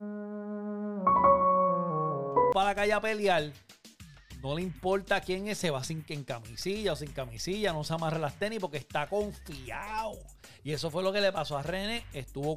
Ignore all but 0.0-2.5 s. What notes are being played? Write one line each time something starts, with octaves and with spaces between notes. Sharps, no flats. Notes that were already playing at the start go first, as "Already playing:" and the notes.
Already playing: G#3
F#3
C#6
B5
C#5 C#6
F3
D#3
C#3
B4 B5